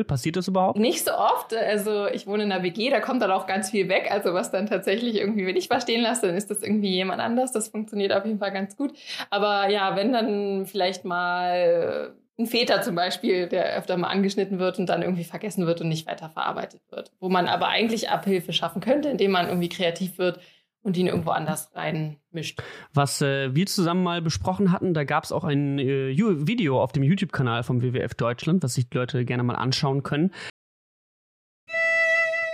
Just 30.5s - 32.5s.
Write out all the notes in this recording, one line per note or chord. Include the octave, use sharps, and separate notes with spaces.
E5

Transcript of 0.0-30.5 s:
Passiert das überhaupt? Nicht so oft. Also ich wohne in einer WG, da kommt dann auch ganz viel weg. Also was dann tatsächlich irgendwie, wenn ich verstehen lasse, dann ist das irgendwie jemand anders. Das funktioniert auf jeden Fall ganz gut. Aber ja, wenn dann vielleicht mal ein Feta zum Beispiel, der öfter mal angeschnitten wird und dann irgendwie vergessen wird und nicht weiter verarbeitet wird. Wo man aber eigentlich Abhilfe schaffen könnte, indem man irgendwie kreativ wird und ihn irgendwo anders rein mischt. Was äh, wir zusammen mal besprochen hatten, da gab es auch ein äh, Video auf dem YouTube-Kanal vom WWF Deutschland, was sich die Leute gerne mal anschauen können.